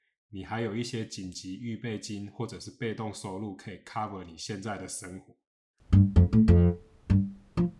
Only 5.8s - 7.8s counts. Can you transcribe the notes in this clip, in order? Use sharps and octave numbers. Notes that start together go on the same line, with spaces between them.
G2
F2
A2
F2
G2
F3